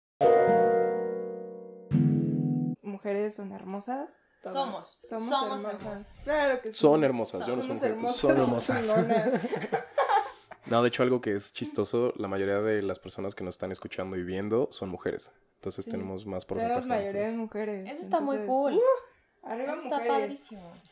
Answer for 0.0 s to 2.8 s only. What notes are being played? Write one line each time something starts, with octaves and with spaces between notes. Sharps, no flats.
F#4 A#4 B4 C#5 D#5 F5
F#3 A3 F5
D3 E3 G#3 B3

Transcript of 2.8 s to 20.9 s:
Mujeres son hermosas. todas. Somos. Somos, Somos hermosas. hermosas. Claro que sí. Son hermosas, yo no soy hermosas. son hermosas. No, de hecho algo que es chistoso, la mayoría de las personas que nos están escuchando y viendo son mujeres. Entonces Sí. tenemos más porcentaje. De mayoría de mujeres. Eso está muy cool. uh, arriba Eso está mujeres. padrísimo.